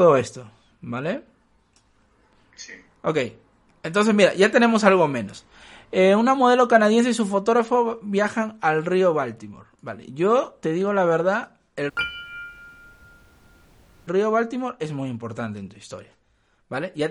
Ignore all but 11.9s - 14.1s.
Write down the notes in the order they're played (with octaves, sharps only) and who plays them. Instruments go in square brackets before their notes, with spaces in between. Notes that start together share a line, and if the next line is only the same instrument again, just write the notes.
[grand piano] F6 D7 F#7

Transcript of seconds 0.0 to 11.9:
todo esto, ¿vale? Sí. Ok, entonces mira, ya tenemos algo menos. Eh, una modelo canadiense y su fotógrafo viajan al río Baltimore, ¿vale? Yo te digo la verdad, el